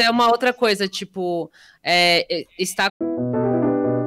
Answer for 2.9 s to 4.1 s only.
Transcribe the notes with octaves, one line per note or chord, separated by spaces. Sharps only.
B3 E4
B2
B2 A4
G4
B3 E4
B3 D4 G4
B2